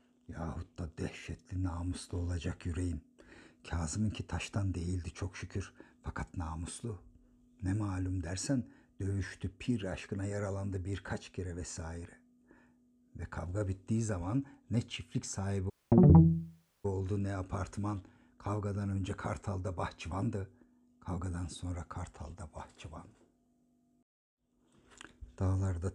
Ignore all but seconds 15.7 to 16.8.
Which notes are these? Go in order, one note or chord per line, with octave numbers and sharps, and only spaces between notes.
A#2
F#3
D3
F2
E3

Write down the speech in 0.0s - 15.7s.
yahut da dehşetli namuslu olacak yüreğin. Kazım'ınki taştan değildi çok şükür fakat namuslu. Ne malum dersen dövüştü pir aşkına yaralandı birkaç kere vesaire. Ve kavga bittiği zaman ne çiftlik sahibi